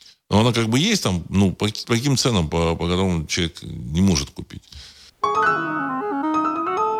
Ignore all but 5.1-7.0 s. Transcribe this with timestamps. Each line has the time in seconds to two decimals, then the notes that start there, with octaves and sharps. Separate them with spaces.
5.24 G#4 C#6
5.35 A4 D#6
5.42 F#6
5.46 G#4 E6
5.56 E4
5.67 D#4
5.79 C#4
5.89 C4
6.01 G#4
6.12 C#4
6.23 D#4
6.34 D#6
6.45 E6
6.56 E4 D#6
6.66 F#4 E6
6.77 A4 D#6